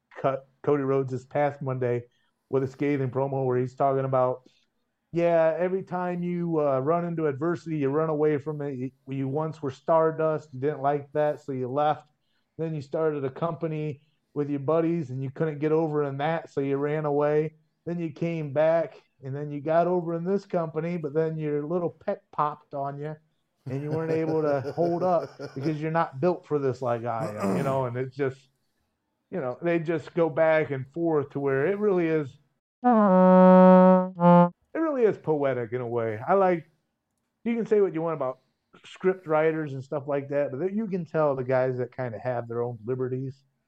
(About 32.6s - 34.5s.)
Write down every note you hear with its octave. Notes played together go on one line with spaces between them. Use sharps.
B3
A3
G#3
F#3
F3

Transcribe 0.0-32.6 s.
cut Cody Rhodes this past Monday with a scathing promo where he's talking about yeah, every time you uh, run into adversity, you run away from it. You, once were Stardust, you didn't like that, so you left. Then you started a company with your buddies, and you couldn't get over in that, so you ran away. Then you came back, and then you got over in this company, but then your little pet popped on you, and you weren't able to hold up because you're not built for this like I am, you know. And it's just, you know, they just go back and forth to where it really is,